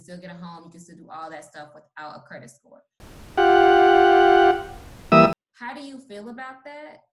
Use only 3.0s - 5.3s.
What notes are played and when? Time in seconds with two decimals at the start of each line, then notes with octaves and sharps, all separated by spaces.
3.37 F4 G4 F#5
5.12 E3 G3 A#3 E5 D#6 E6